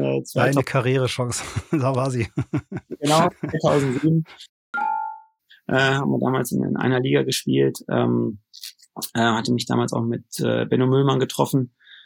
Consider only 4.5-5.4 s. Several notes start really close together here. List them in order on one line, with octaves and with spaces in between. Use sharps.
F6 G#5 A5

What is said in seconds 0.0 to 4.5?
Äh, Deine Karrierechance, da war sie. genau, 2007